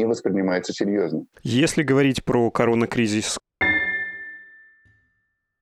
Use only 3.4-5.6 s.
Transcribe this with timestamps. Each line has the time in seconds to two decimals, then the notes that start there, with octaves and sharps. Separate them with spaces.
3.61 A6 C7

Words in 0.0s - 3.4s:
воспринимается серьезно. Если говорить про коронакризис,